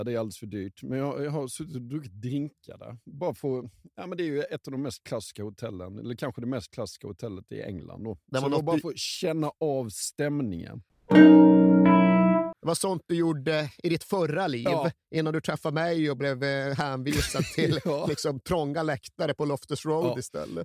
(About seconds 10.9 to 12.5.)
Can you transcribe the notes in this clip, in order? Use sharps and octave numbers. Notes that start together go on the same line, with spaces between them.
B1 C#4 D#4 A#4
E4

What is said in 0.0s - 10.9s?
Det är alldeles för dyrt. Men jag, jag har suttit och druckit drinkar där. Bara för, ja, men det är ju ett av de mest klassiska hotellen. Eller kanske det mest klassiska hotellet i England. Då. Det Så något bara du- att känna av stämningen.